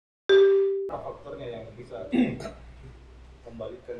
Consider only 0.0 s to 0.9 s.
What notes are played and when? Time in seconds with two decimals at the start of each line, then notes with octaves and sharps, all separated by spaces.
0.29 G4